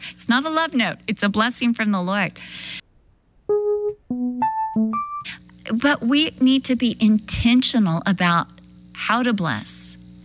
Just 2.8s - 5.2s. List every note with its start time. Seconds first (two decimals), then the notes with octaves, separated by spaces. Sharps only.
3.49 G#4
4.11 B3
4.42 A5
4.76 A3
4.93 D6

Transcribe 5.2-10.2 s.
But we need to be intentional about how to bless